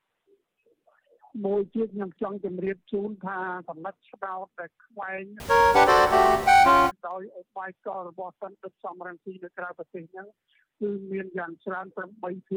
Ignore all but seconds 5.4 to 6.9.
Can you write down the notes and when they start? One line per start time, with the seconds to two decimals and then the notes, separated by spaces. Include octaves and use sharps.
5.50 A#4 C#5
5.75 D4 G4 B4 F#5
5.87 F#4 A4 C5 D5
6.12 A3 F#4 G4
6.47 F#5 G5
6.65 C#4 F4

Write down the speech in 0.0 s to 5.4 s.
មួយទៀតខ្ញុំចង់ជម្រាបជូនថាសម្ដេចឆ្នោតដែលខ្វែង